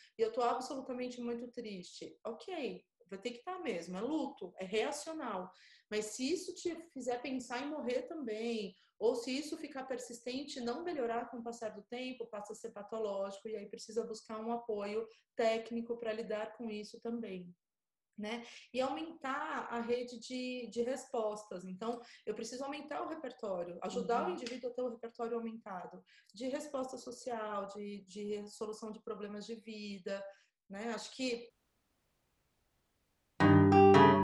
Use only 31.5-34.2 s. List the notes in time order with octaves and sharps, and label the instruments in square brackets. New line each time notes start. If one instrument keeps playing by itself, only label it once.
[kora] G2 [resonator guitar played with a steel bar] D#3
[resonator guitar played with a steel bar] G4
C#3 A3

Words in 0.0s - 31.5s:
e eu estou absolutamente muito triste. Ok, vai ter que estar mesmo, é luto, é reacional. Mas se isso te fizer pensar em morrer também, ou se isso ficar persistente, não melhorar com o passar do tempo, passa a ser patológico e aí precisa buscar um apoio técnico para lidar com isso também. Né? E aumentar a rede de, de respostas. Então, eu preciso aumentar o repertório, ajudar uhum. o indivíduo a ter o repertório aumentado de resposta social, de, de resolução de problemas de vida, né? Acho que